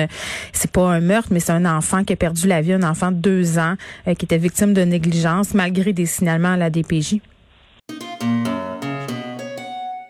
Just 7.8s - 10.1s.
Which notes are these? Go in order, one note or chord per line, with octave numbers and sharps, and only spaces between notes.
D#4
F4
A#2
F#2
C#3
B2
C#5
F#5